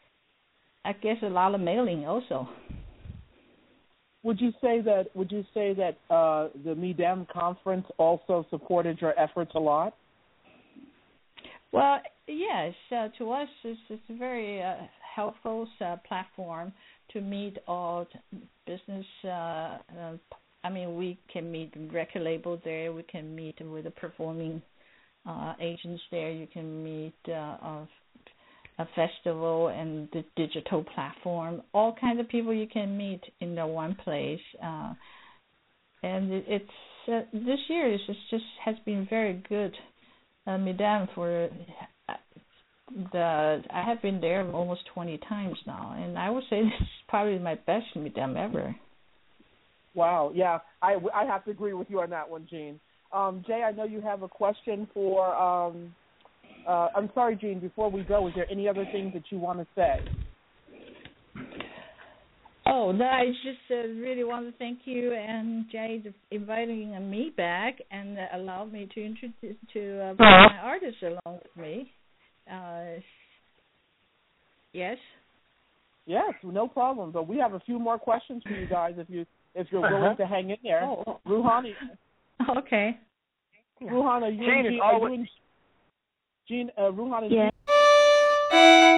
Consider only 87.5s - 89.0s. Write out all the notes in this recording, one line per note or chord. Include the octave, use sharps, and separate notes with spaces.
D5
E4 F#5